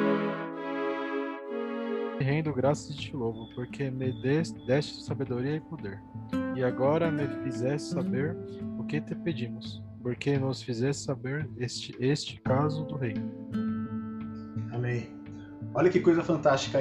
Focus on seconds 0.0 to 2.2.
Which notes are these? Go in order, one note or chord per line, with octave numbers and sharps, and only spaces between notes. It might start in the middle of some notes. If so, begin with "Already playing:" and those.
Already playing: E3 G#3 C#4
C#4 E4 G#4
A#3 C#4 G#4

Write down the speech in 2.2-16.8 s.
rendo graças e te louvo, porque me deste sabedoria e poder. E agora me fizeste saber o que te pedimos, porque nos fizeste saber este, este caso do rei. Amém. Olha que coisa fantástica